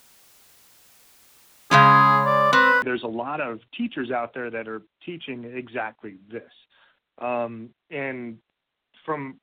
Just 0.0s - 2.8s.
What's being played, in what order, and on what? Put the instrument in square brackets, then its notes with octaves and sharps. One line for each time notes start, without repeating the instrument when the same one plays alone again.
[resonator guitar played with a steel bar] C#3 G#3 C#4 [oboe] G#4
[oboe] D5
[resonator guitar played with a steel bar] C4 [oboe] B4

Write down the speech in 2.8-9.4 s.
there's a lot of teachers out there that are teaching exactly this. Um, and from